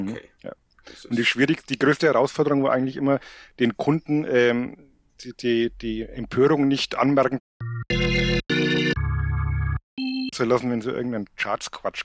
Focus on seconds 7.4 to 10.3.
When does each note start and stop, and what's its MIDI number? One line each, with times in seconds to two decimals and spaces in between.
7.61 7.82 46
7.90 8.40 30
7.90 8.40 48
7.90 8.40 53
7.90 8.40 56
7.90 8.40 65
7.90 8.40 71
8.50 8.93 50
8.50 8.93 53
8.50 8.93 59
8.50 8.93 63
8.50 8.93 66
8.50 8.93 70
8.96 9.76 38
8.96 9.76 44
8.96 9.76 49
9.98 10.29 60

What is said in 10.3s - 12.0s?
zu lassen, wenn sie irgendeinen Charts-Quatsch